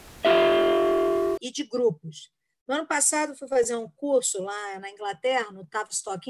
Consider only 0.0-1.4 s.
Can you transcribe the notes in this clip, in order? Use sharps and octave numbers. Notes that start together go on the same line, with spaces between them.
F4 G4 E5